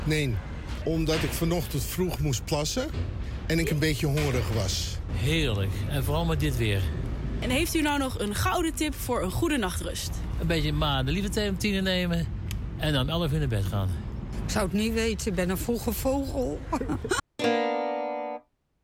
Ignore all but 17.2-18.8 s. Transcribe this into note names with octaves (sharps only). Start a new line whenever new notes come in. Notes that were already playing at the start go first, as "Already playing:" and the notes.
A#3 B3 D4